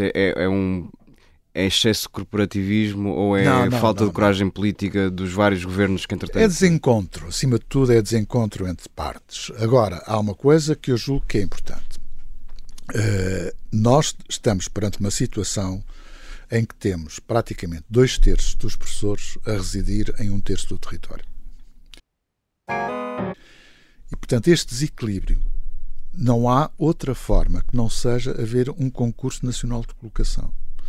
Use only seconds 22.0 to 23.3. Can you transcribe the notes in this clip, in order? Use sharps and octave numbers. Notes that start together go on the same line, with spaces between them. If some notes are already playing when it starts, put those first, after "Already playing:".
C#2 F#3 A#3 G#5 C7 D7
G#3 B3 D#6
A#1 D#2 F#3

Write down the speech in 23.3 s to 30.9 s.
E, portanto, este desequilíbrio não há outra forma que não seja haver um concurso nacional de colocação.